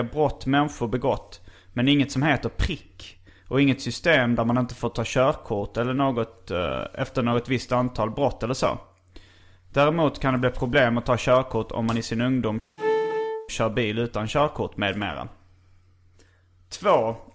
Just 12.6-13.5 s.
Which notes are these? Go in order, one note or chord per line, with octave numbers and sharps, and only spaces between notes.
A4